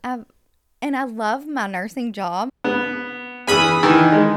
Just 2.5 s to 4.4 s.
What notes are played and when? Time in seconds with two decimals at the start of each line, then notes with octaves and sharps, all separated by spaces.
2.64 B3
3.47 E2 E3 G#5 B5 D#6
3.83 D#3 E3
4.12 G#3